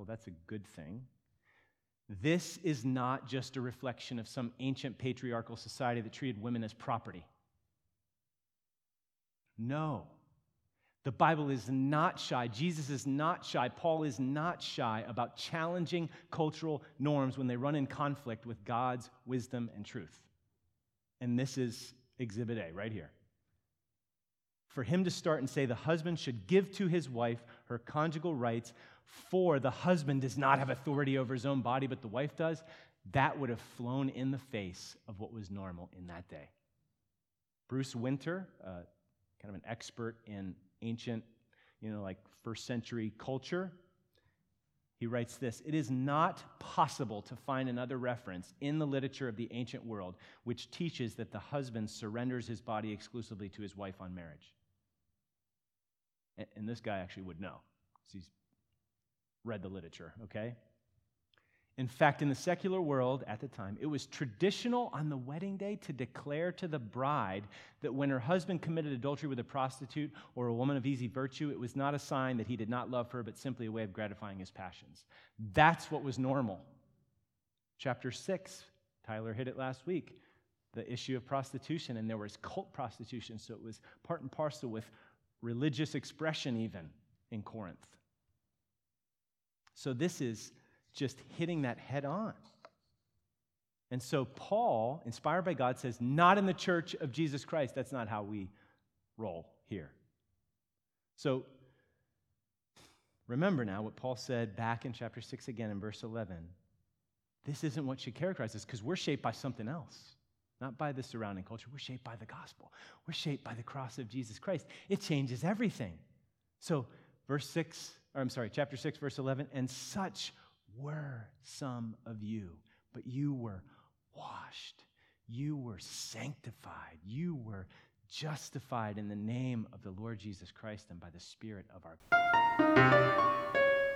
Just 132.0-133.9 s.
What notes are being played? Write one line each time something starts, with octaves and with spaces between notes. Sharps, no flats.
F5
A#5
D#4
C3
D5
C#6
C#5